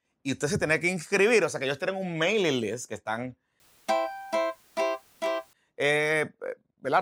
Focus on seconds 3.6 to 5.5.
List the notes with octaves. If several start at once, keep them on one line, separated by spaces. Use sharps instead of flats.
E4 C5 G5
E4 C5
E4 G4 C5
E4 G4 C5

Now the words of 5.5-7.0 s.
eh, ¿verdad?